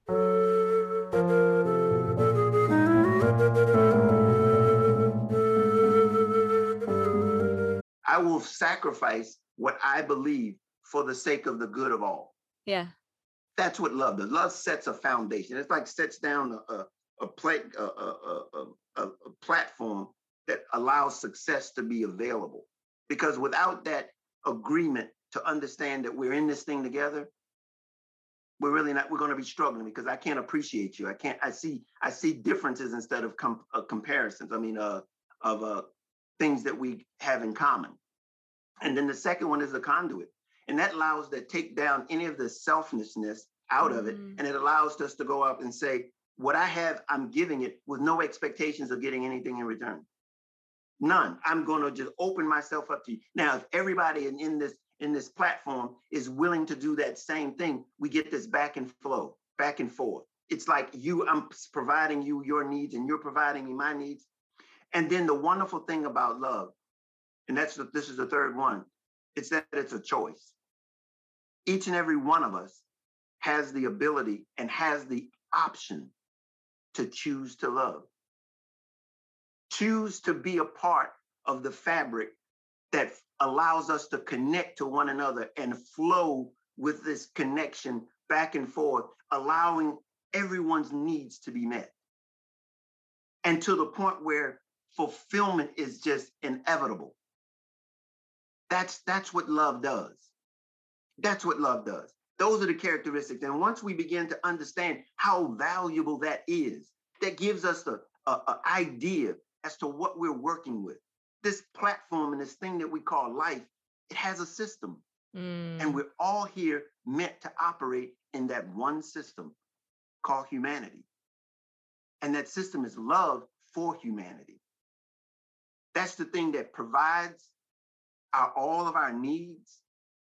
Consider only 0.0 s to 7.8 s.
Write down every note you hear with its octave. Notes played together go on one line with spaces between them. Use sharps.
F#3 A4
F3 A#4
A#4
C3 A4
B2
B2
A#2 A4
G#4
G#4
G#2 D#4
E4
A2
F#4
A#2 A#4
A#4
A#4
A#4
A2 A4
G#2 A#4
A#2 A4
B2
A2
A#2
A2
A2
G#2
A2
A2 A4
G#2
G#2
A#4
G2 A4
G#4
G#2
A4
G2 A#4
A#4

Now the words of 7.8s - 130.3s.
i will sacrifice what i believe for the sake of the good of all. Yeah that's what love does. Love sets a foundation. It's like sets down a, a, a, a, a, a, a platform that allows success to be available. Because without that agreement to understand that we're in this thing together, we're really not we're going to be struggling because i can't appreciate you i can't i see i see differences instead of com- uh, comparisons i mean uh of uh things that we have in common and then the second one is the conduit and that allows to take down any of the selflessness out mm-hmm. of it. Mm. And it allows us to go up and say, what I have, I'm giving it with no expectations of getting anything in return. None. I'm going to just open myself up to you. Now, if everybody in, in this in this platform is willing to do that same thing, we get this back and flow, back and forth. It's like you, I'm providing you your needs and you're providing me my needs. And then the wonderful thing about love, and that's the, this is the third one, it's that it's a choice each and every one of us has the ability and has the option to choose to love. Choose to be a part of the fabric that allows us to connect to one another and flow with this connection back and forth, allowing everyone's needs to be met. And to the point where fulfillment is just inevitable. That's that's what love does. That's what love does. Those are the characteristics. And once we begin to understand how valuable that is, that gives us the idea as to what we're working with. This platform and this thing that we call life, it has a system. Mm. And we're all here meant to operate in that one system called humanity. And that system is love for humanity. That's the thing that provides our, all of our needs